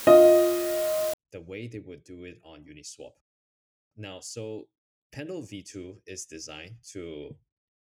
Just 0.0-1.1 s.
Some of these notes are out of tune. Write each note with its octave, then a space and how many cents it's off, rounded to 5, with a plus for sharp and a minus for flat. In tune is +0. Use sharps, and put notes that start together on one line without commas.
F4 +5 D#5 +0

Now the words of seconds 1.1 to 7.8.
the way they would do it on Uniswap. Now, so Pendle V2 is designed to